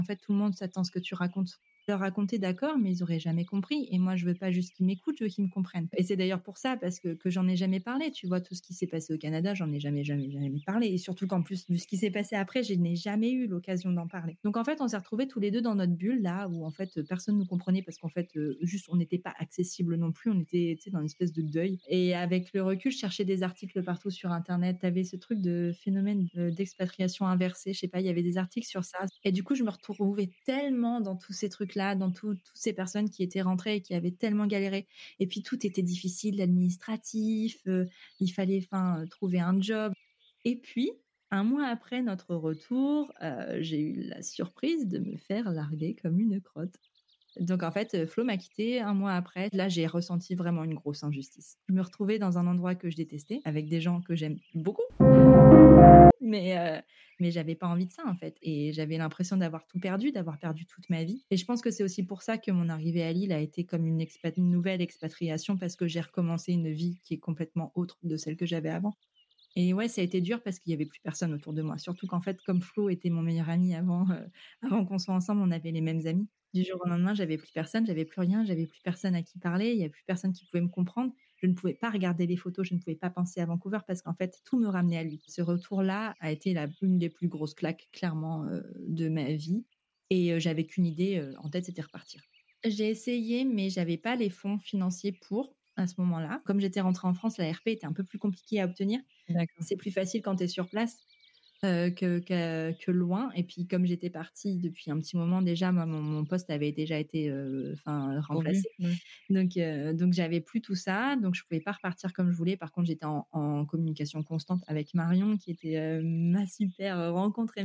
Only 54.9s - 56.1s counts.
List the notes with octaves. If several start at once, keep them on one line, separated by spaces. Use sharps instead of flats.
C#2 C4
C#2
C4
C#2
C#2 D#4
D#3
F4